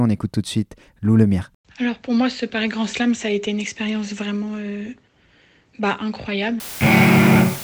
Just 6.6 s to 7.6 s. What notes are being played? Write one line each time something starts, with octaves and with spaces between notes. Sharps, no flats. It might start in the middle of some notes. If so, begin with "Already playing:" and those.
A2 C#3 F#3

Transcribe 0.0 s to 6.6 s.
On écoute tout de suite Lou Lemire. Alors pour moi, ce Paris Grand Slam, ça a été une expérience vraiment euh, bah, incroyable.